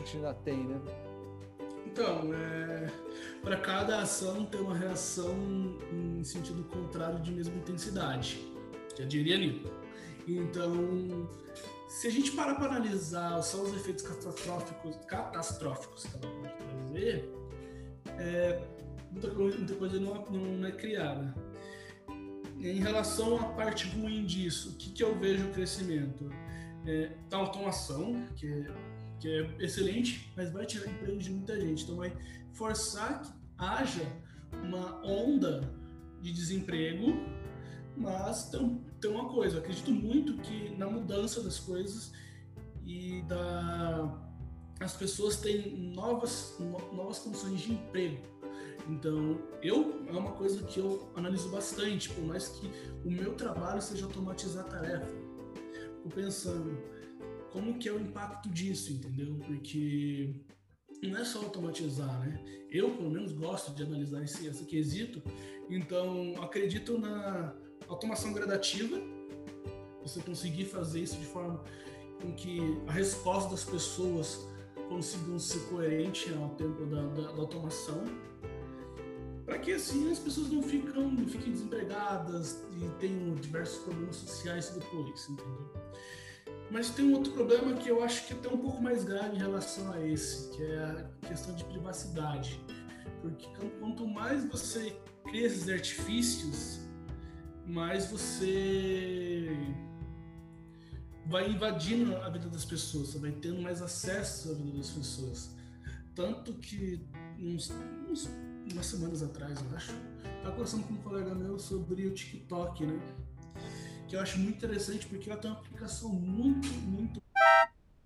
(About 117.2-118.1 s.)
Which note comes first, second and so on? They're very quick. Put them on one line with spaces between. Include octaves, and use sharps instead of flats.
G5 E5 A#5